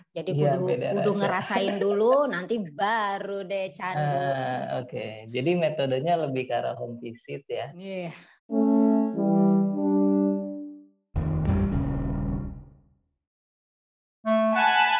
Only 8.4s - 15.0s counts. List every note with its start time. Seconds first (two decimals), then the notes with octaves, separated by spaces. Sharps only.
8.51 A3 C#4
9.15 E3 G3
9.74 G3 D4
11.16 F1 D#2
11.47 A1 F2 G3
11.71 D#1 C2 C#3
14.26 A3
14.55 F#5 G#5 A5 B5